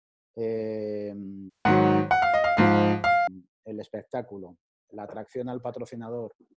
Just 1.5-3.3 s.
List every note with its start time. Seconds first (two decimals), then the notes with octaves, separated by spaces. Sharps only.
1.65 G#2 D#3 F#3 F#5
2.11 F#5
2.22 F5
2.34 D#5
2.44 F5
2.57 G#2 F3 F5
3.04 F5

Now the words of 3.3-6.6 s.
el espectáculo, la atracción al patrocinador,